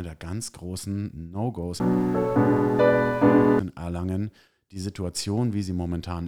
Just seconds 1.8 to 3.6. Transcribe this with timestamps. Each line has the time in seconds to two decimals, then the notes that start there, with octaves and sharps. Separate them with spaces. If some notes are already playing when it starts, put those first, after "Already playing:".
Already playing: B2 F#3 B3 D4
2.14 A4 C#5
2.36 B2 G#3 B3 D4
2.79 B4 D5
3.21 B2 G#3 B3 D4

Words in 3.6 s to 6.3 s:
in Erlangen, die Situation, wie sie momentan